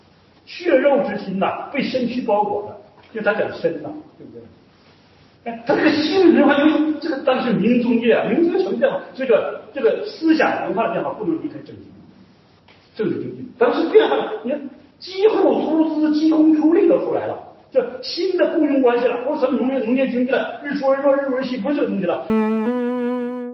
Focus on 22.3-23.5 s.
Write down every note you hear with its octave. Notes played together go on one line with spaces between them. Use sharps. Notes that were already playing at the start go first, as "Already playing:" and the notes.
Already playing: A3
B3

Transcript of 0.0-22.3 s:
血肉之心呐，被身躯包裹的，就他讲身呐，对不对？哎，他这个心理文化，因为这个当时民宗业啊，民族成变化，这个这个思想文化的变化不能离开政治，政治经济，当时变化，你看机户出资，机工出力都出来了。这新的雇佣关系了，不是什么农业农业经济了，日出而作日入而息，不是这个东西了。